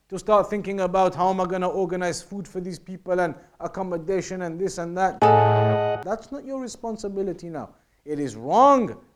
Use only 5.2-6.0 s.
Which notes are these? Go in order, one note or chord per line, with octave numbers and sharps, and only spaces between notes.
A2 G#4 A4 D#5 F#5 A5